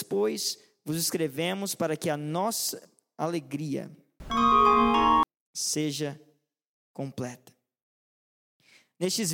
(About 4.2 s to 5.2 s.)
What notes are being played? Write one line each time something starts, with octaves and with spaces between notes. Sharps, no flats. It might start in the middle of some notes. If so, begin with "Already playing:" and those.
A#3 C#6
C6 D#6
G#4
G#5 C6
A#3
D#4 A#5 C#6